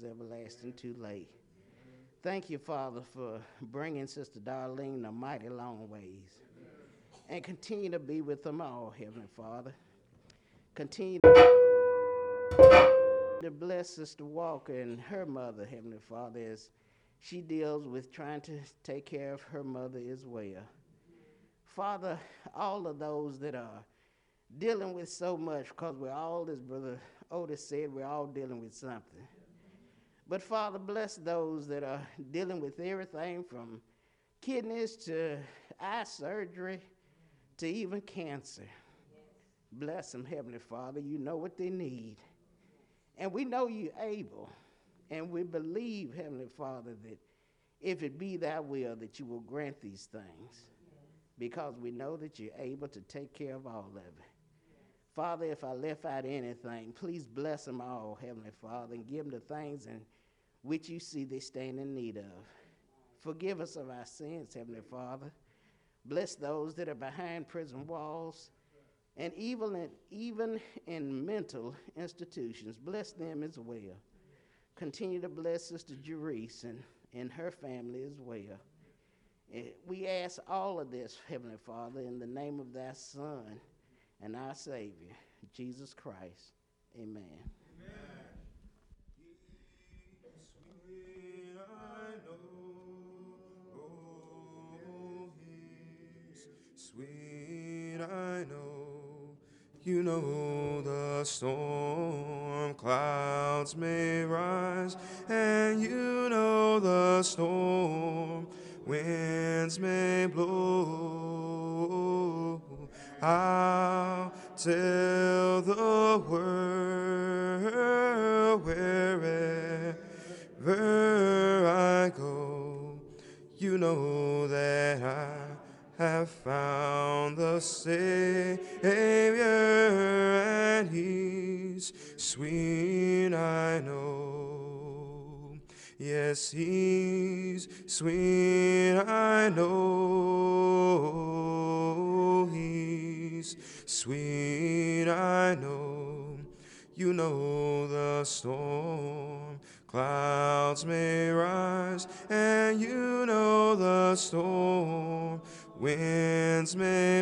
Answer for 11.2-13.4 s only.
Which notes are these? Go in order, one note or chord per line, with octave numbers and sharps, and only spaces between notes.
B4
C5